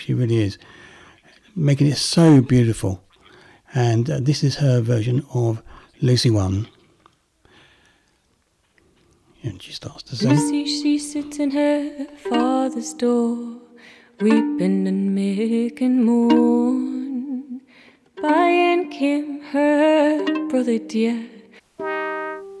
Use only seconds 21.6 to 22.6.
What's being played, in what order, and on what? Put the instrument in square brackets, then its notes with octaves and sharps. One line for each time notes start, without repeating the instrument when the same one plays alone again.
[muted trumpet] D#4 [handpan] G4